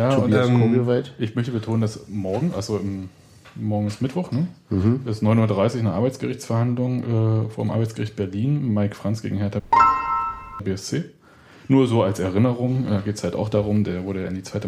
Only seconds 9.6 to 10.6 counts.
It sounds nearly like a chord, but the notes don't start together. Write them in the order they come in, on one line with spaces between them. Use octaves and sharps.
A#5 C6 E6